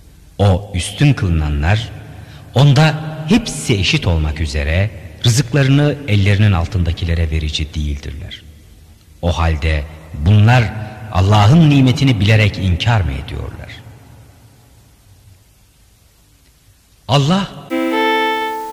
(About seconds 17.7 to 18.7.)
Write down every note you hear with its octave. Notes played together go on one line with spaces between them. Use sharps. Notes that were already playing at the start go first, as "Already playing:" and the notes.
Already playing: C4 E4
A4